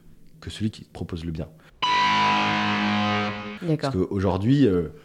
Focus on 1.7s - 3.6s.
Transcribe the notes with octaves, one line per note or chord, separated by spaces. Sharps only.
G#2 B5